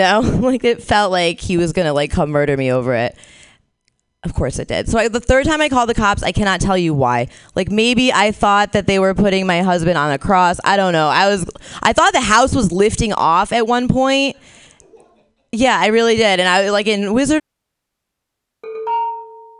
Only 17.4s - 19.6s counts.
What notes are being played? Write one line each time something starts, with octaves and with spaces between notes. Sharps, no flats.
A4
A4
A#5